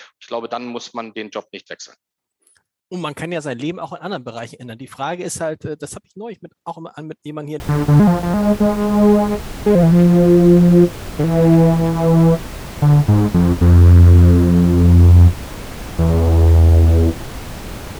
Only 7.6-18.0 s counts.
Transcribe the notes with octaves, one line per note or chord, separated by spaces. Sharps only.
D3
D3
G#3
F3
F3
G#3
G#3
G#3
F3
E3
F3
D3
E3
D3
G#2
F2
F2
E2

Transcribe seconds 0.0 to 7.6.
Ich glaube, dann muss man den Job nicht wechseln. Und man kann ja sein Leben auch in anderen Bereichen ändern. Die Frage ist halt, äh, das habe ich neulich mit, auch mit jemandem hier in